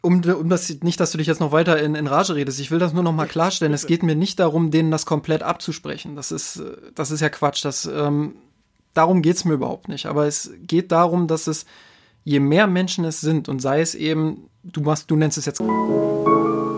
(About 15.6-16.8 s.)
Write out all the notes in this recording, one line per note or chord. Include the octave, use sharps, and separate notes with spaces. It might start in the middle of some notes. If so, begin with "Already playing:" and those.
Already playing: A2 F#3 A3
B5
C#3 E3 G#3
C#3 E3 A3 C#6
D6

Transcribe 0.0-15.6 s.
Um, um das nicht, dass du dich jetzt noch weiter in, in Rage redest, ich will das nur noch mal klarstellen. es geht mir nicht darum, denen das komplett abzusprechen. Das ist, das ist ja Quatsch. Das, ähm, darum geht's mir überhaupt nicht. Aber es geht darum, dass es, je mehr Menschen es sind, und sei es eben, du machst, du nennst es jetzt